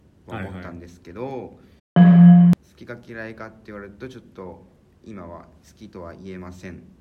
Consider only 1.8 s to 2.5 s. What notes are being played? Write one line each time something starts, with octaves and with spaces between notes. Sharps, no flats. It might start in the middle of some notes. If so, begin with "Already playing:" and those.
F3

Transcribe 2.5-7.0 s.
きか嫌いかって言われるとちょっと今は好きとは言えません